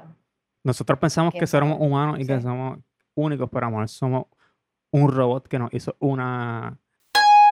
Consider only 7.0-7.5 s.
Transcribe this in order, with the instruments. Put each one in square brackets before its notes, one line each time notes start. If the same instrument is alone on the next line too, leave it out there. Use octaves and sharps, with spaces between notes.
[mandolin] G#5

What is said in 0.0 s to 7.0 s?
Nosotros pensamos que somos humanos y que somos únicos, pero a lo mejor somos un robot que nos hizo una,